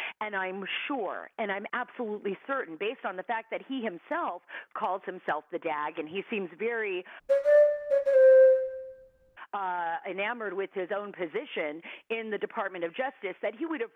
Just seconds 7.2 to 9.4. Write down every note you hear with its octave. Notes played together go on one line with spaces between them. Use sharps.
C#5
D5
C#5
C#5
C5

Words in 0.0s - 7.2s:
And I'm sure, and I'm absolutely certain, based on the fact that he himself calls himself the DAG, and he seems very